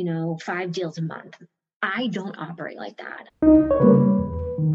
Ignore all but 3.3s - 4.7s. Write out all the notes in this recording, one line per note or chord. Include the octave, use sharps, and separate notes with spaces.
C#2 D#4
C#5
C#3 G3 A#3 B4
E2
D#3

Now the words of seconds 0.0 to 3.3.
know, five deals a month. I don't operate like that.